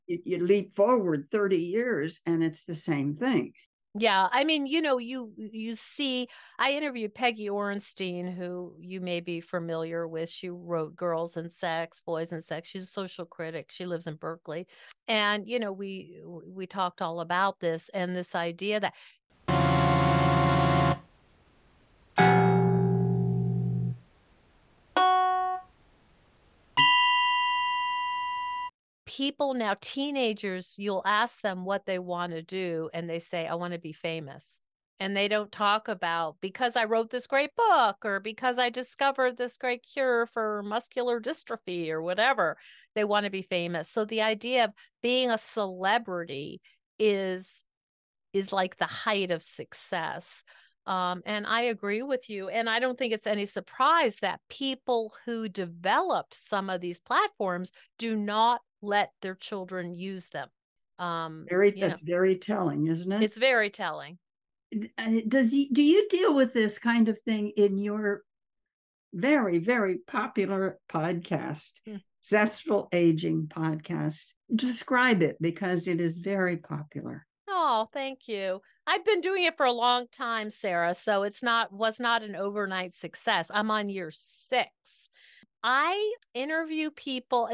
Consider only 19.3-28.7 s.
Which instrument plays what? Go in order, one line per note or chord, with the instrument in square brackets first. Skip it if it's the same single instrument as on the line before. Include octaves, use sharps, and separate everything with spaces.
[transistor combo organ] E2 C#3 F3 F#3 C4
[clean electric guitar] B1 F3 G4 F#5 G#5
[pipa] F#4
[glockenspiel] B5 B6 F7 G7